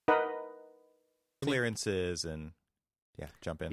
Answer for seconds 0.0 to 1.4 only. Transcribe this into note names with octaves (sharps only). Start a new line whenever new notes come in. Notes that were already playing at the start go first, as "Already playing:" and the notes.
D#4 A#4 B4 D#5 F#5 B5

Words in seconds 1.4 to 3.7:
clearances and yeah, jump in.